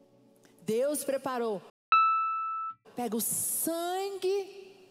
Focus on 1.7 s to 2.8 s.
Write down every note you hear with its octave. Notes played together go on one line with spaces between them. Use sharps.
E6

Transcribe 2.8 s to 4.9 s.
Pega o sangue